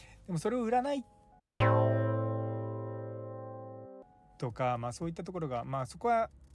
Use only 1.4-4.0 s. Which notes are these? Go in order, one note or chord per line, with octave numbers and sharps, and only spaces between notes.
A2 G3 C4